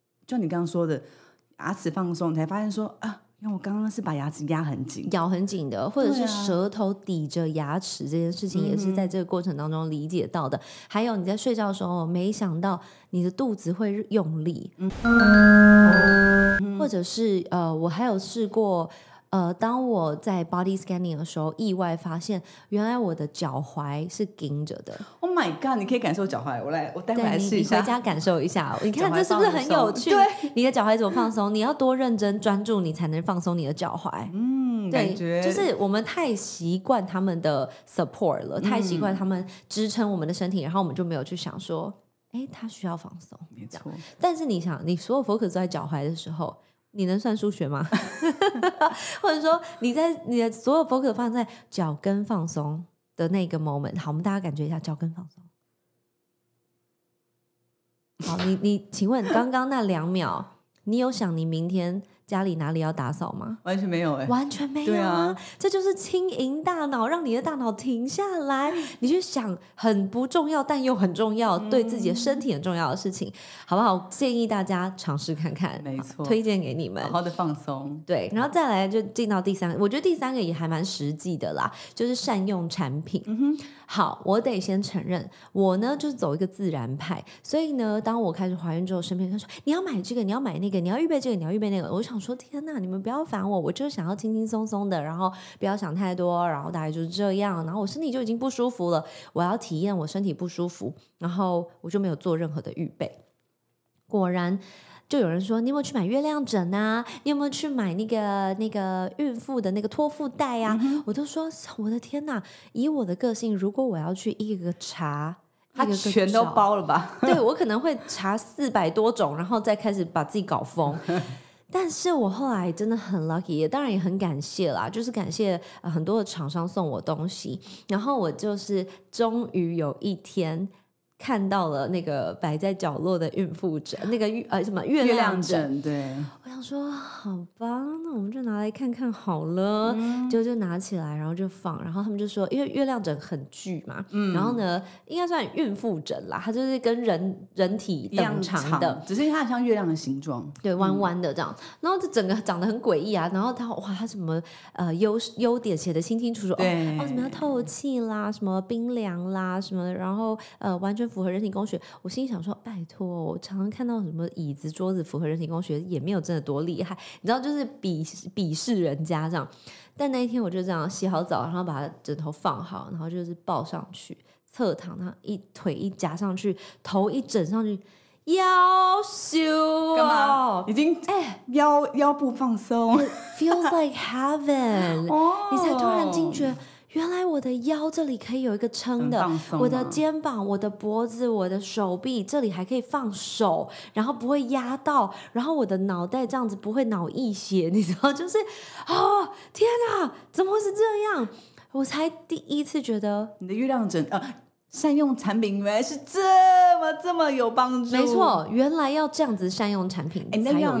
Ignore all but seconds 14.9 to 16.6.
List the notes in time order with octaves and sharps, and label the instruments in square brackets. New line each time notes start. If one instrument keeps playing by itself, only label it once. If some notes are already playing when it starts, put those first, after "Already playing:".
[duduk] A#3 [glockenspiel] F6
[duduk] A#3
[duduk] G#3 [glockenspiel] G6
[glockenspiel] G#6
[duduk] F3
[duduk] G3 [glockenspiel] G#6
[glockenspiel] G6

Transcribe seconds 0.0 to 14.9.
就像你刚刚说的牙齿放松，你才发现说啊，因为我刚刚是把牙齿压很紧，咬很紧的，或者是舌头抵着牙齿这件事情，也是在这个过程当中理解到的。还有你在睡觉的时候，没想到你的肚子会用力，